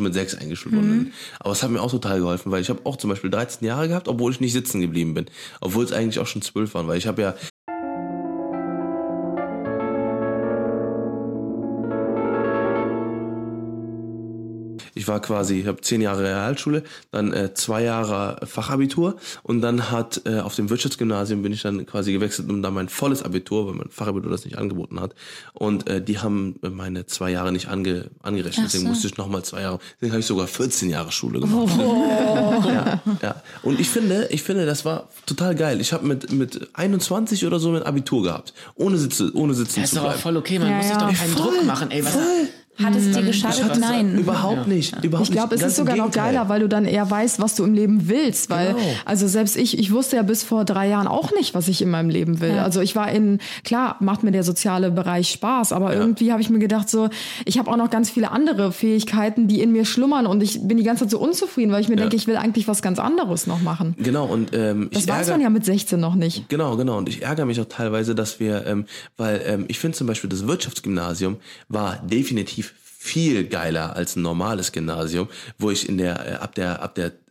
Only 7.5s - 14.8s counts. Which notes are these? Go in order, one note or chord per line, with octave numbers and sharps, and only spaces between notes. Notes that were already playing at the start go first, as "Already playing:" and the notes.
E4 F5 A5
C#4
F3
F3
E4
C#4
F3 E5 G5
F3
E4
C#4
F3
F3
C#4 D5 F5
A3
A#2 A4 C#5
A#2 A4 C#5
C#4
A3
A#2 A4 C#5
A#2
A#4 D5
C#4
A3
A#2
A#2
C#4
A3
E4
A#2
C#4
A3
A#4
E4 A4 C#5
A#2 G4
C#4 A4
A#4
A3 A4 C#5
A4 C#5
E4
A4 C#5
A#2 G4 A#4
E4 A4